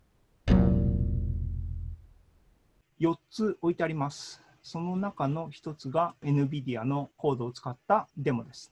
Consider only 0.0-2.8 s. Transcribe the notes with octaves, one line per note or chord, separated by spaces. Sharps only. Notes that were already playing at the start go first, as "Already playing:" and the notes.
E1 C2 A#2 F#3